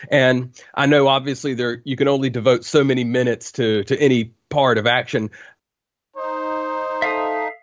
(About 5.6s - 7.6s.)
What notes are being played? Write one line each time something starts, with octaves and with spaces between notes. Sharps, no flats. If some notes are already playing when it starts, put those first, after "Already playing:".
D#4 C5
A4 E5 F5 D#6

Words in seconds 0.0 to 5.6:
And I know obviously there you can only devote so many minutes to to any part of action.